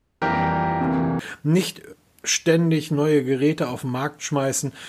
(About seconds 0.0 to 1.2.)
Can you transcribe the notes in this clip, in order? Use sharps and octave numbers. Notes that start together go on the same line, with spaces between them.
F2 E3 G3 A#3 G4 A#4
D2 C3 E3 A#3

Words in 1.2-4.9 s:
nicht ständig neue Geräte auf den Markt schmeißen,